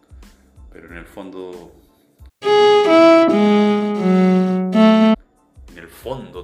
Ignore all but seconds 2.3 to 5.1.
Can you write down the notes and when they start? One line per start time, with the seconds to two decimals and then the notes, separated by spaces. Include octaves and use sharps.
2.44 G#4
2.89 E4
3.32 G#3
3.98 F#3
4.75 A3